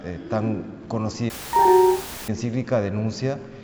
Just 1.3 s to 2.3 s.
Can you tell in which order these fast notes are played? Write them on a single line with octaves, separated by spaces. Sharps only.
A#5 G4 G5 A5 F#4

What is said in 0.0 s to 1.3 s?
eh, tan conocida